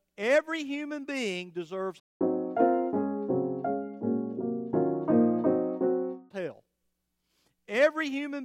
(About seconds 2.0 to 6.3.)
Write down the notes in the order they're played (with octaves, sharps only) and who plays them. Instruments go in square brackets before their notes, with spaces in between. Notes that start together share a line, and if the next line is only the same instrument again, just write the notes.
[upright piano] F#3 C4 D#4
C4 F4 A#4 F5
G#3 C#4 G#4
C#3 F#3 C4
G#3 C#4 G#4 C#5 F5
A#2 G#3 C#4 F#4
C3 F#3 A#3
D#3 F#3 C#4 F4
A#2 F3 A#3 D#4
F#3 C4 D#4
F#3 C4 F#4